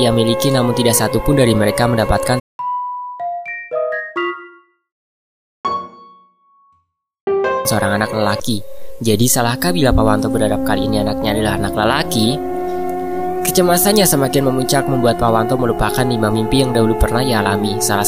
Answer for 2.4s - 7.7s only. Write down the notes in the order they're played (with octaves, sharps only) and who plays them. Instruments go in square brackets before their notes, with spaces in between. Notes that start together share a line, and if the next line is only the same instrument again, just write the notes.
[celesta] B5
F5
A#6 D7
B4 D#5 E5 D#6
G#6 A#6
F4 C#6 D#6 F6 B6 F7
[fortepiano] C#6
G4
C5